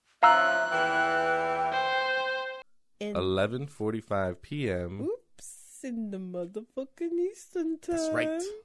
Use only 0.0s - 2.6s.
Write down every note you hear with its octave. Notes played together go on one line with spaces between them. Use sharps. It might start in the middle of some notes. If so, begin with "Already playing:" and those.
F3 C#4 E5 F5 A#5 E6 F#6
E2 A#2 E3 G5
C5